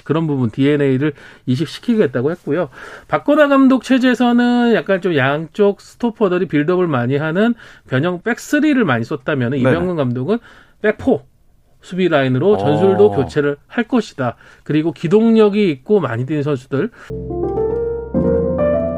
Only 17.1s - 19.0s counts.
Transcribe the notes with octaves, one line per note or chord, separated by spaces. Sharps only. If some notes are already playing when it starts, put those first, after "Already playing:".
Already playing: C2 F3 A4
F4
G4
A4
A#4
E2 D3 F3 C5
A#4
C5
D5
E5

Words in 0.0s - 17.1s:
그런 부분 DNA를 이식시키겠다고 했고요. 박건아 감독 체제에서는 약간 좀 양쪽 스토퍼들이 빌드업을 많이 하는 변형 백스리를 많이 썼다면 이병근 감독은 백포 수비 라인으로 전술도 어. 교체를 할 것이다. 그리고 기동력이 있고 많이 뛰는 선수들